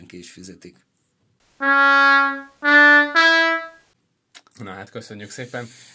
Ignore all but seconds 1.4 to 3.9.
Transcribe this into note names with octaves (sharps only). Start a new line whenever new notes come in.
C#4
D4
E4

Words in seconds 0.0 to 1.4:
ki is fizetik.